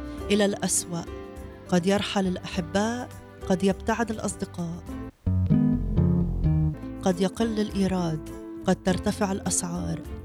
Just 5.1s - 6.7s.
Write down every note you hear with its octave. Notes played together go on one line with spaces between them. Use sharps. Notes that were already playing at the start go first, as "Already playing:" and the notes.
F#2
D#3 G#3 B3
F1
F2 C#3 F3
F1
D#2 D#3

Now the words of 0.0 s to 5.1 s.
إلى الأسوأ. قد يرحل الأحباء قد يبتعد الأصدقاء